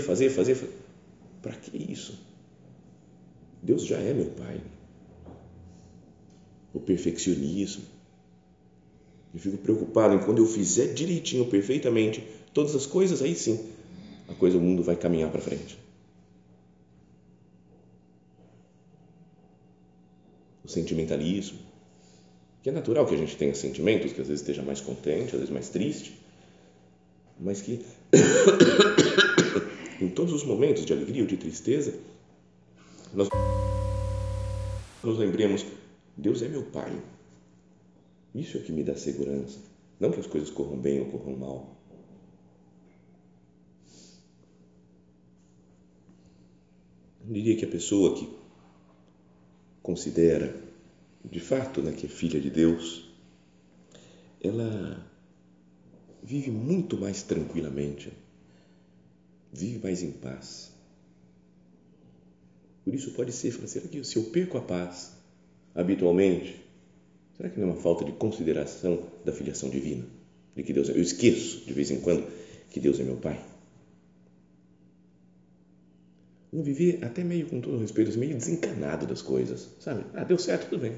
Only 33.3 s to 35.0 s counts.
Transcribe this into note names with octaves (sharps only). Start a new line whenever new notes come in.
B1 G2 C5 C#5 B5